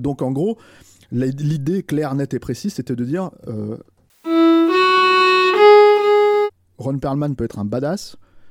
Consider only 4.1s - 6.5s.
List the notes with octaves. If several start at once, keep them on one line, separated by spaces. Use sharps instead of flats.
E4
F#4
G#4
G#4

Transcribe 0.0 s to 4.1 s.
Donc en gros, l'idée claire, nette et précise, c'était de dire, euh,